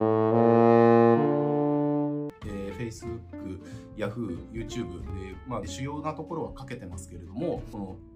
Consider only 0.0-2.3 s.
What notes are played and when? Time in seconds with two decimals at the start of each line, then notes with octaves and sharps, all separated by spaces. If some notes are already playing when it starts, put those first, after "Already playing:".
Already playing: A2
0.32 A#2
1.17 D3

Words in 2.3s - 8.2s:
えー、Facebook、Yahoo、YouTube えー、まあ、主要なところはかけてますけれども、この